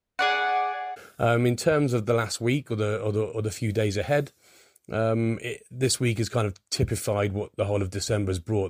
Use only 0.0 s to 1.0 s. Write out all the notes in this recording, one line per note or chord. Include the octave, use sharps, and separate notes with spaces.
G#4 D5 F#5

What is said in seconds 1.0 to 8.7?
Um, in terms of the last week or the or the, or the few days ahead, um, it, this week has kind of typified what the whole of December has brought.